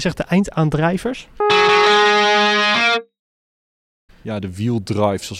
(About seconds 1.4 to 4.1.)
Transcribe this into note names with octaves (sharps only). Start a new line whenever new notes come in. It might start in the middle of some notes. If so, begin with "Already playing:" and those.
Already playing: G#4
F#3
F#3
G#3
A#3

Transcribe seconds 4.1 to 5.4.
Ja, de wieldrives, zoals